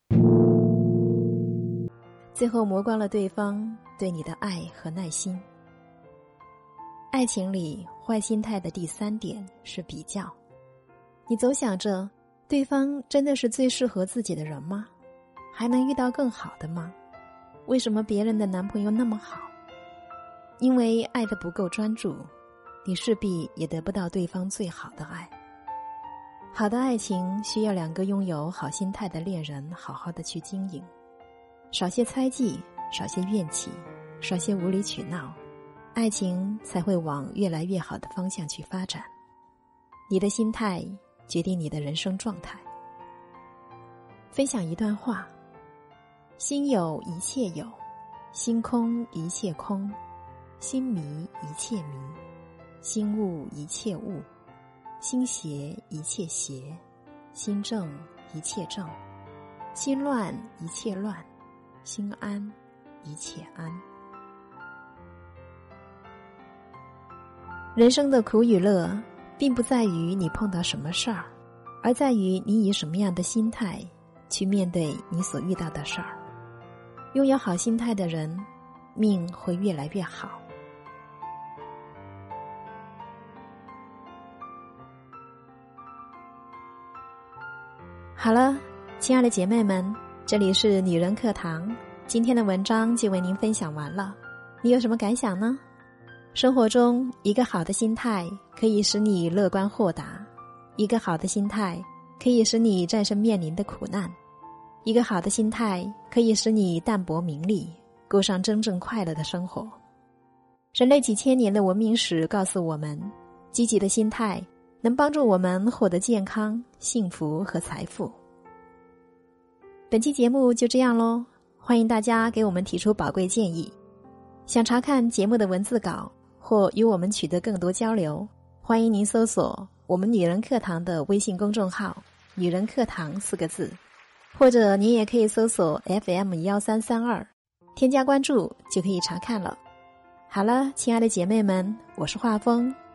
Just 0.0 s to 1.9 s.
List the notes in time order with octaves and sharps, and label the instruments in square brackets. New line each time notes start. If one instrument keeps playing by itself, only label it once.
[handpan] A#2 D#3 F3 A3 A#3